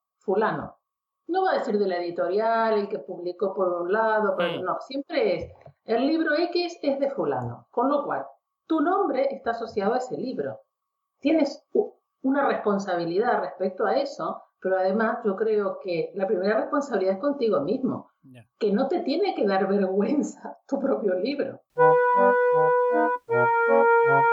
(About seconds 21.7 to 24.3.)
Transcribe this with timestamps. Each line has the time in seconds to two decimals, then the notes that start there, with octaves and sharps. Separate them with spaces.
21.78 D#3 B4
22.16 G3 B3
22.54 D#3
22.92 A#3 D#4
23.30 B2 A#4
23.68 A#3 C#4
24.06 C#3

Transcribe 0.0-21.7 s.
fulano. No va a decir de la editorial, el que publicó por un lado, pero no, siempre es, el libro X es de fulano. Con lo cual, tu nombre está asociado a ese libro. Tienes una responsabilidad respecto a eso, pero además yo creo que la primera responsabilidad es contigo mismo, que no te tiene que dar vergüenza tu propio libro.